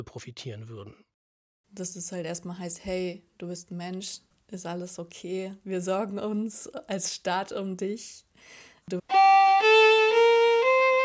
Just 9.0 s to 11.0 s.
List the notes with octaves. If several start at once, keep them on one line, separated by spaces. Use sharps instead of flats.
G4
A4
A#4
C5